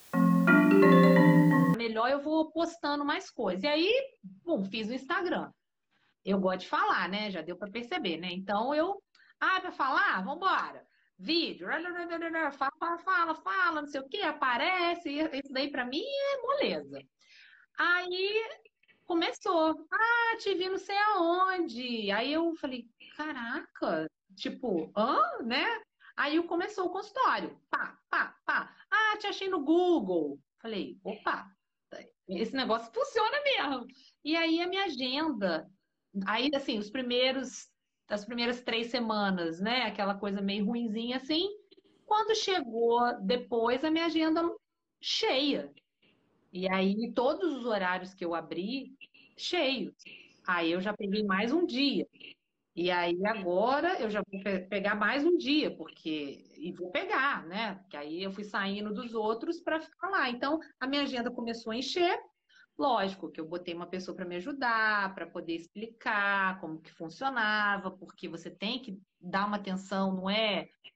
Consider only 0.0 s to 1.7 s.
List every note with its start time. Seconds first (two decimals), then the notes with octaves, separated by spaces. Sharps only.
0.13 F3 A3 C4
0.47 G3 B3 D4 F4
0.71 G4
0.82 F3 C4 D5
0.92 C5
1.03 D5
1.16 E3 B3 D4
1.51 D3 F3 C4